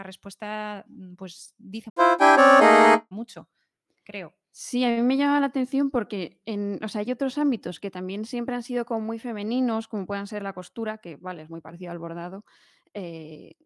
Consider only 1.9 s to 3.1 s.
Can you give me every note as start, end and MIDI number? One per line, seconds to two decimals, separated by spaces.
1.98 2.13 64
1.98 2.13 65
1.98 2.13 72
2.20 2.35 62
2.20 2.35 64
2.20 2.35 67
2.20 2.35 79
2.20 2.35 80
2.37 2.59 60
2.37 2.59 61
2.37 2.59 73
2.37 2.59 74
2.60 2.94 57
2.60 2.94 58
2.60 2.94 63
2.60 2.94 68
2.60 2.94 75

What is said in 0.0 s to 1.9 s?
respuesta mm, pues dice